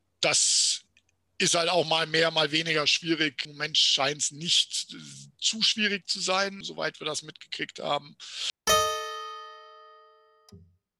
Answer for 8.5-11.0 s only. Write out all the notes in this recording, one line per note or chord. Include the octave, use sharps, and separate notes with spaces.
A4 D#5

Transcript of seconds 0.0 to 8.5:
Das ist halt auch mal mehr, mal weniger schwierig. Im Moment scheint es nicht zu schwierig zu sein, soweit wir das mitgekriegt haben,